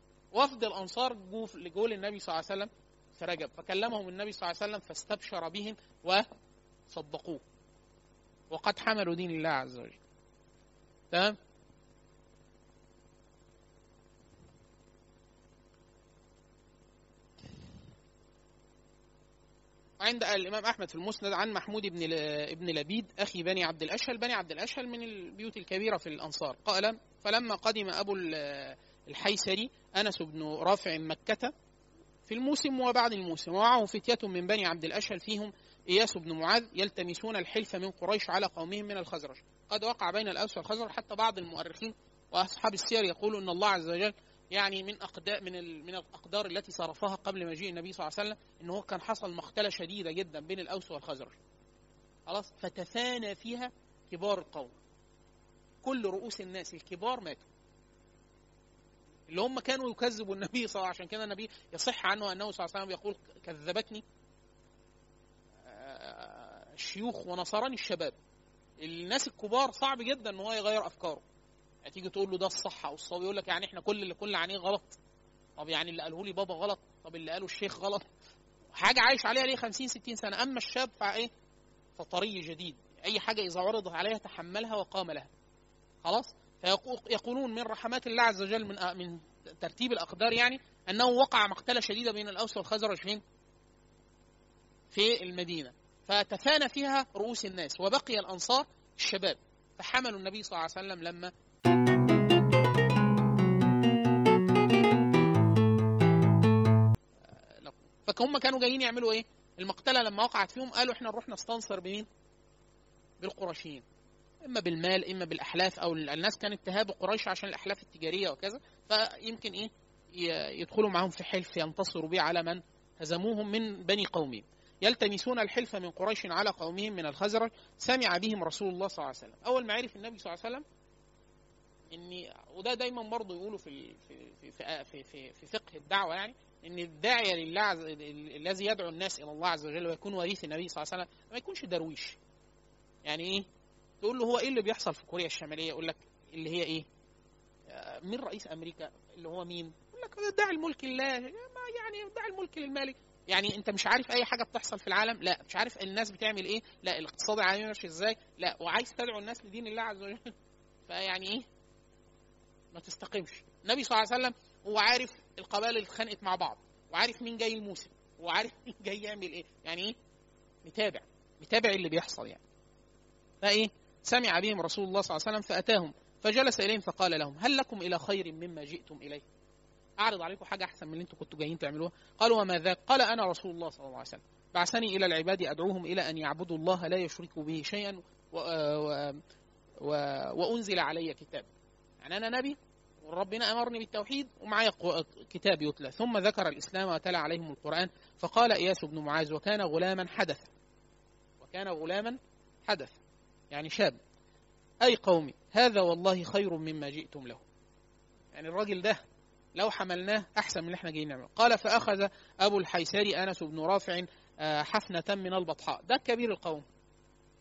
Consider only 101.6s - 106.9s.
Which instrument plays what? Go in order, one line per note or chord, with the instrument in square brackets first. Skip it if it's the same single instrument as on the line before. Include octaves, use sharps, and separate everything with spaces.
[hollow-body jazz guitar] B2 F4
C2 F#4
G#3 E4
C2 F4
B2 C5
B4
C2 A#4
B4
G#3
C2
F#3
B2
A#3
B2
F#3 A4
B2
G#4
A#3 G4
G#4
B2
E3 G4
A2
A3
A2
E3 G4
A2
A3
A2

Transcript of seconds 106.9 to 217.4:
آه، فهم كانوا جايين يعملوا إيه؟ المقتلة لما وقعت فيهم قالوا إحنا نروح نستنصر بمين؟ بالقرشيين إما بالمال إما بالأحلاف أو الناس كانت تهاب قريش عشان الأحلاف التجارية وكذا فيمكن إيه يدخلوا معهم في حلف ينتصروا به على من؟ هزموهم من بني قومهم. يلتمسون الحلف من قريش على قومهم من الخزرج. سمع بهم رسول الله صلى الله عليه وسلم. أول ما عرف النبي صلى الله عليه وسلم ان وده دايما برضه يقولوا في في في في, في, في, فقه الدعوة يعني إن الداعيه لله الذي يدعو الناس إلى الله عز وجل ويكون وريث النبي صلى الله عليه وسلم ما يكونش درويش. يعني إيه؟ تقول له هو إيه اللي بيحصل في كوريا الشمالية؟ يقول لك اللي هي إيه؟ آه، مين رئيس أمريكا؟ اللي هو مين؟ لك دع الملك لله. يعني دع الملك للمالك يعني انت مش عارف أي حاجة بتحصل في العالم. لا مش عارف الناس بتعمل إيه. لا الاقتصاد العالمي ماشي إزاي. لا وعايز تدعو الناس لدين الله عز وجل. فيعني إيه؟ ما تستقمش النبي صلى الله عليه وسلم هو عارف القبائل اللي اتخانقت مع بعض وعارف مين جاي الموسم وعارف مين جاي يعمل إيه. يعني إيه؟ متابع. متابع اللي بيحصل يعني. فإيه؟ سمع بهم رسول الله صلى الله عليه وسلم فأتاهم فجلس إليهم فقال لهم هل لكم إلى خير مما جئتم إليه؟ أعرض عليكم حاجة أحسن من اللي أنتم كنتوا جايين تعملوها. قالوا وما ذاك؟ قال أنا رسول الله صلى الله عليه وسلم. بعثني إلى العباد أدعوهم إلى أن يعبدوا الله لا يشركوا به شيئا و... و... و... وأنزل علي كتاب. يعني أنا نبي وربنا أمرني بالتوحيد ومعايا كتاب يتلى. ثم ذكر الإسلام وتلا عليهم القرآن فقال إياس بن معاذ وكان غلاما حدث. وكان غلاما حدث. يعني شاب. أي قومي هذا والله خير مما جئتم له. يعني الراجل ده لو حملناه أحسن من اللي إحنا جايين نعمله. قال فأخذ أبو الحيسري أنس بن رافع آه، حفنة من البطحاء. ده كبير القوم.